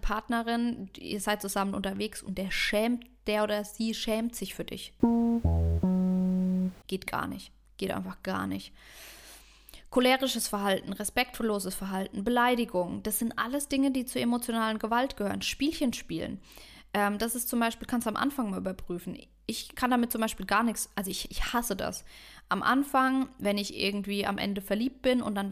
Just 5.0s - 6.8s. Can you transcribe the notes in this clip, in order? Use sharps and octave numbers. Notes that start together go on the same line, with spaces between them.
A#3
E2
F#3